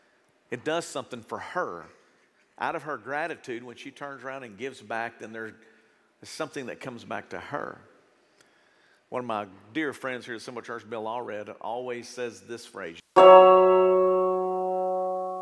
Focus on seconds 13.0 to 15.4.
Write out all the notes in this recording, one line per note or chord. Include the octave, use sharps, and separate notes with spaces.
F#3 C#5 E5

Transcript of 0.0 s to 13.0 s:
It does something for her. Out of her gratitude, when she turns around and gives back, then there's something that comes back to her. One of my dear friends here at Simple Church, Bill Allred, always says this phrase